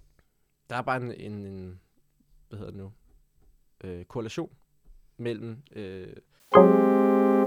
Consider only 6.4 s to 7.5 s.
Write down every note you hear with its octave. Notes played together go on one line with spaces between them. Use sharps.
F#3 G#3 C4 G4 G#4 C6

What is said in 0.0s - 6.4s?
der er bare en, en, en hvad hedder det nu, øh, korrelation mellem øh,